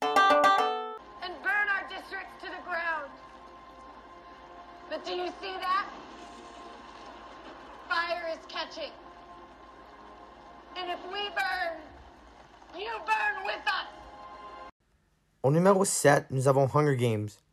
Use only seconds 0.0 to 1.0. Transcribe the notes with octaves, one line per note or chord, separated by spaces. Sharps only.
D3 A4
G4
D3 D4
G4
B3 A4